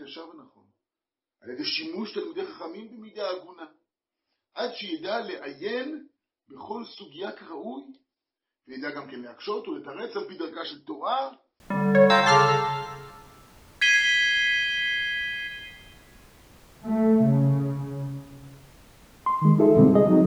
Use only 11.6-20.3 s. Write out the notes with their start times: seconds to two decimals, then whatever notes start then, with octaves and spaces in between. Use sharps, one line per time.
11.70 D3 G3
11.95 C#5
12.10 F4 F5 G5 A#5 E6
12.26 C#3 A4 A5 C6 D6 F6
13.81 G#6 B6 C7 D#7 G7
16.84 A3
17.24 C#3
19.26 C6
19.42 D#3 G#3
19.58 D#4 F4 G#4 A4 E5
19.75 F2 B2 D3 G3 G#3 C4
19.94 G#4 D#5
20.07 F#3 C4 D#4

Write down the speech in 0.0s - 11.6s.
ישר ונכון, על ידי שימוש תלמידי חכמים במידה הגונה, עד שידע לעיין בכל סוגיה כראוי, וידע גם כן להקשות ולתרץ על פי דרכה של תורה